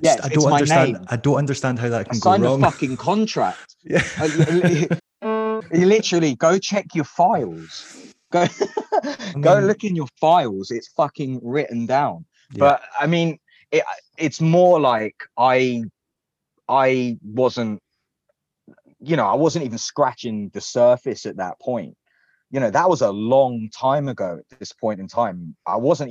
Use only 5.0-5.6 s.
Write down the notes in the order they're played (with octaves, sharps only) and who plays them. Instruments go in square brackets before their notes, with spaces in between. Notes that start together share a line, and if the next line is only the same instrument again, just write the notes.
[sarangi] A3